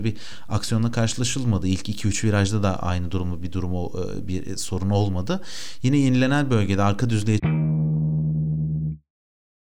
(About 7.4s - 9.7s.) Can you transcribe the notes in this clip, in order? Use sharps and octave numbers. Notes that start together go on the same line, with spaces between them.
D2 D#3 A#3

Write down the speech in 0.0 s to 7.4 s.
bir aksiyonla karşılaşılmadı. İlk 2-3 virajda da aynı durumu bir durumu e, bir sorun olmadı. Yine yenilenen bölgede arka düzlüğe